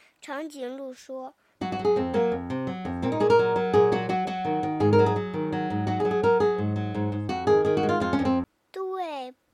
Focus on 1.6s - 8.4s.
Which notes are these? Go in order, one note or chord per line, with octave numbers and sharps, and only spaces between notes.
F#3 F#4
F#4
F#3
G#4
F2 C4
F#3 A#3
F2
C3
F#3
F2
A#2 C4
D#4
A#2 G#4
A#4
F#3
F#3
A#2 G#4
F#3 F#4
F#3 F#4
F#3 F#4
D#3
D#3
G#2 G#4
A#4
F#3
G#4
F#3
D#3
F#3
G#2
F#3 F#4
G#4
F#3
G#4
F#3 A#4
F#3 G#4
G#2
F#3
G#2
G#2
F2 F#4
D#3 G#4
D#3 G#4
F#4
G#3
F4
F2 F4
C#4
F2
C4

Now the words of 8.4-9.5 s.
：“对